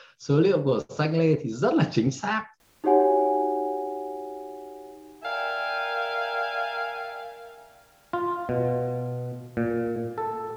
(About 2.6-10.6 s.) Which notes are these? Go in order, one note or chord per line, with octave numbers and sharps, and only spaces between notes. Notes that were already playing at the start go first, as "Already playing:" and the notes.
D#4 F#4 G4 C#5 F#5 G#5
A#4 D5 E5 F5 G5 G#5
F4
B2
A#2
A4